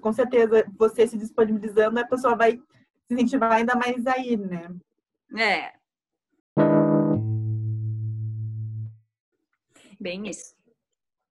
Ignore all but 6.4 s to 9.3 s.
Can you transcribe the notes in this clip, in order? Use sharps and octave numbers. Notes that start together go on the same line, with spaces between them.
D#3 G#3 D4 E4 B4 D#5
A2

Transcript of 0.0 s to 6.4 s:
Com certeza, você se disponibilizando, a pessoa vai se incentivar ainda mais aí, né? É.